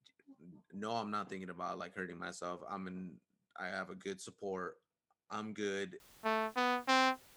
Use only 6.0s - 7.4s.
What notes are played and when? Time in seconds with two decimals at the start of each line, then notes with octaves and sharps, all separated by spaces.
6.24 A3
6.56 B3
6.88 C4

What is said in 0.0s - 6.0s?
No, I'm not thinking about like hurting myself. I'm in, I have a good support. I'm good.